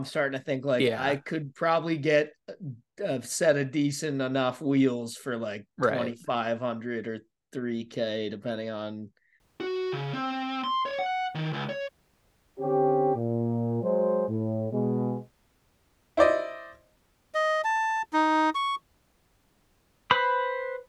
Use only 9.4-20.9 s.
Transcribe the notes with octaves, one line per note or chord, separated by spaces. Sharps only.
F#4
C#3
C4
C6
C#5
F#5
D#3
C#2
C#5
D3 C4 C#4 G4
A#2
F#3 G#3 C5
A2
B2 G#3
E4 C5 D5 D#5
D#5
A5
D#4
C#6
B4 C5 B5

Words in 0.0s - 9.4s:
starting to think like yeah. I could probably get uh, a set of decent enough wheels for like right. 2500 or 3k depending on